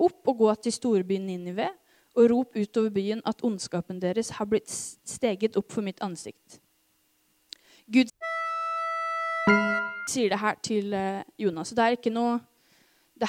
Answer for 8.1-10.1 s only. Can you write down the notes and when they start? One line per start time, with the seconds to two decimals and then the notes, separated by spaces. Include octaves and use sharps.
8.22 E5
9.47 G#3 B5 F6 C7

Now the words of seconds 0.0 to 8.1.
opp og gå til storbyen Ninive og rop utover byen at ondskapen deres har blitt steget opp for mitt ansikt. Gud